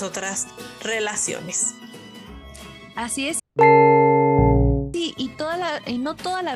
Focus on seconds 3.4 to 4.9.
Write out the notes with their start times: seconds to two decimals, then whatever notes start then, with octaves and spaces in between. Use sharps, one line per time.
3.59 C#3 A#4 A5 C7
4.38 A#1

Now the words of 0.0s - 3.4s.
otras relaciones. Así es,